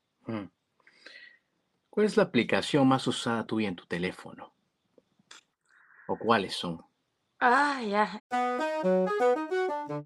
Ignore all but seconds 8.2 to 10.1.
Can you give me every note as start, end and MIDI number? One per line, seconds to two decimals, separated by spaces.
8.32 8.56 59
8.59 8.83 63
8.83 9.06 54
9.06 9.16 68
9.20 9.32 59
9.35 9.45 63
9.51 9.67 66
9.68 9.83 62
9.88 9.97 50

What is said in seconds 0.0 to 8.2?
Mm. ¿Cuál es la aplicación más usada tuya en tu teléfono? ¿O cuáles son? Ah, ya.